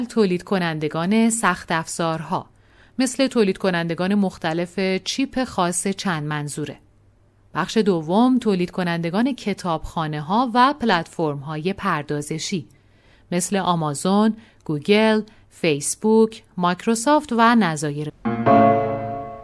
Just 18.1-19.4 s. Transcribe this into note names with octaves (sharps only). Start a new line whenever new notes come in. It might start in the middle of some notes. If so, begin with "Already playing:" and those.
A#2
A2 C#3 A4 C#5 F5 C#6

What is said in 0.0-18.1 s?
تولید کنندگان سخت افزارها مثل تولید کنندگان مختلف چیپ خاص چند منظوره. بخش دوم تولید کنندگان کتابخانه ها و پلتفرم های پردازشی مثل آمازون، گوگل، فیسبوک، مایکروسافت و نظایر